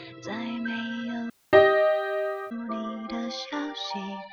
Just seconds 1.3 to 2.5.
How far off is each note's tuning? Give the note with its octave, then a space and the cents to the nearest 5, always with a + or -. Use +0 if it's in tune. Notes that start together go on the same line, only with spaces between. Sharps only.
G4 +0 D#5 +0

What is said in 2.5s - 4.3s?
你的消息，